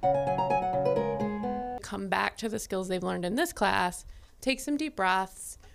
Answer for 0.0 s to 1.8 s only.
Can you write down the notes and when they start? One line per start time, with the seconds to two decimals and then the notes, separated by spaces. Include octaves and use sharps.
0.03 C#3 F#5
0.14 G#5
0.27 F#3 G#5
0.38 A#5
0.50 F#3 G#5
0.62 F#5
0.73 C#3
0.85 B4
0.96 G#3 A#4
1.20 G#3 G#4
1.43 B3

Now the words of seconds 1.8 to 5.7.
come back to the skills they've learned in this class, take some deep breaths,